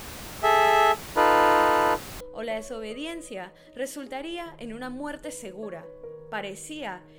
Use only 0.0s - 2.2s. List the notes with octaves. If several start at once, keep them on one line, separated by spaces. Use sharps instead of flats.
G#4 A4 E5
D#4 F4 A4 B4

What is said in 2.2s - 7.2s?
o la desobediencia resultaría en una muerte segura. Parecía